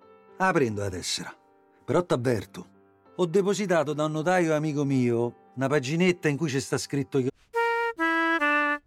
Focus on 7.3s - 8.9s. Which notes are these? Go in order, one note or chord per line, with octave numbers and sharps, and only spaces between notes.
A#4
E4
D4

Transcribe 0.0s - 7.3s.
Ah, prendo la tessera. Però t'avverto. Ho depositato da un notaio amico mio una paginetta in cui c'è sta scritto che